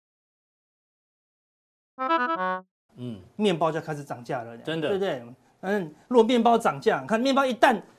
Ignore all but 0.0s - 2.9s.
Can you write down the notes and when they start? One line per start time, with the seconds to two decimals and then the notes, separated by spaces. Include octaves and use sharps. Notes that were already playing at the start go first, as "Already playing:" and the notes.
1.99 C4
2.09 E4
2.18 B3
2.27 E4
2.37 F#3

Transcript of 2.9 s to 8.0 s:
嗯，面包就要开始涨价了，真的，对不对？嗯，如果面包涨价，看面包一旦